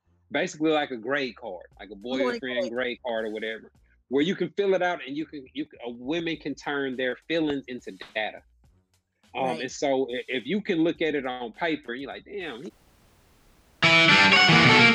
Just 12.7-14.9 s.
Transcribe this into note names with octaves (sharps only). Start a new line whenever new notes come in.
E3 E4
G3 D4
C#5 F#5
E3 A#3
B2 A4
A#3